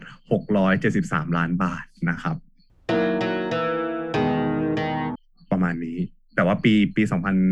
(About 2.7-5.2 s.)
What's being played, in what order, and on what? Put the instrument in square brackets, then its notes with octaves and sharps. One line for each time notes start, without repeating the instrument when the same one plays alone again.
[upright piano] D#3 A#3 E4 [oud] F#3
[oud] F#3
E3
[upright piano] E2 B2 G#3 [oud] D#3
[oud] D#3